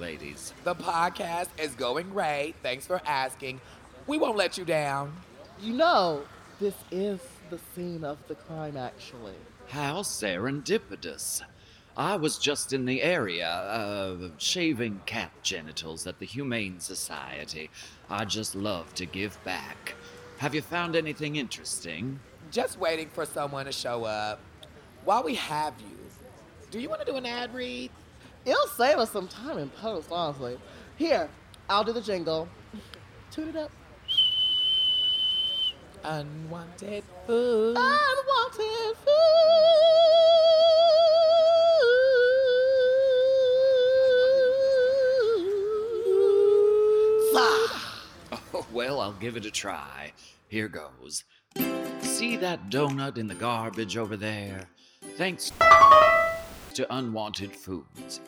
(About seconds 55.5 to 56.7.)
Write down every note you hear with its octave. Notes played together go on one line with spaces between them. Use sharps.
E5
D6
C#6
D#5
E5